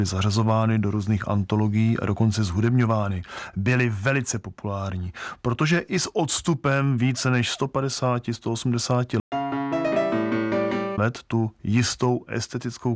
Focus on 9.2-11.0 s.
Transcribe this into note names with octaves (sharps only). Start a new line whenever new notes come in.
C#3 F5
C#3
E3 E5
D#5
G3 E5
A2
A2
G3 D5
G3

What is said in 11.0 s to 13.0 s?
let tu jistou estetickou